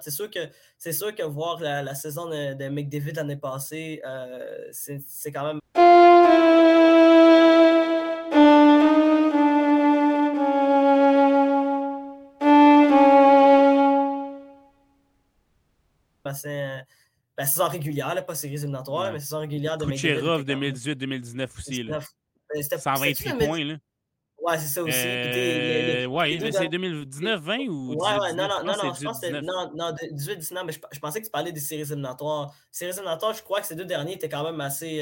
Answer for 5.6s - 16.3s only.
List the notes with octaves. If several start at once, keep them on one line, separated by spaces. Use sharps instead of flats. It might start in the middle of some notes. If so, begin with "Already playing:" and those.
F4
E4
D4
D#4
D4
C#4
D4
C#4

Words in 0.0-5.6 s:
C'est sûr que c'est sûr que voir la, saison de, de, McDavid l'année passée, euh, c'est quand même